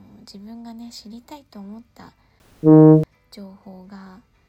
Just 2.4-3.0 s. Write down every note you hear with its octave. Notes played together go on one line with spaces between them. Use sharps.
D#3